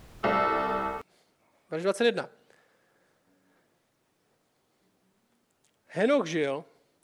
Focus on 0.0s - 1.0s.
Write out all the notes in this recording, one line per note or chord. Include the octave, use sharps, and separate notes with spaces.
C2 A4